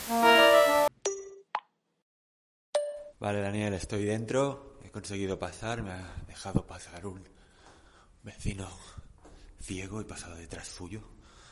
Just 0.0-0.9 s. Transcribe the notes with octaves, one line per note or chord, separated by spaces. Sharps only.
A#3
E4 A#4
D5
E5
D4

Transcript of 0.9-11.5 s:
Vale, Daniel, estoy dentro. He conseguido pasar. Me ha dejado pasar un vecino ciego. He pasado detrás suyo.